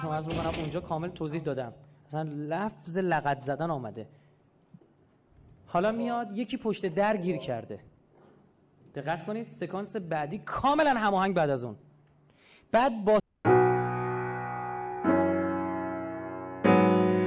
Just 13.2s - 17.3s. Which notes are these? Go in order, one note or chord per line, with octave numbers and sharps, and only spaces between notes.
B1 B2 B3 F#4
F#2 E3 C#4
G#2 F#3 B3